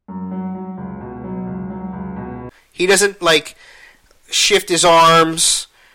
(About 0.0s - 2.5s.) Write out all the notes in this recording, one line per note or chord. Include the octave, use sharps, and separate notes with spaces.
F#2
F#3
F#3
C#2
B2
F#3
C#2
F#3
C#2
B2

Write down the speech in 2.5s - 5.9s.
He doesn't like shift his arms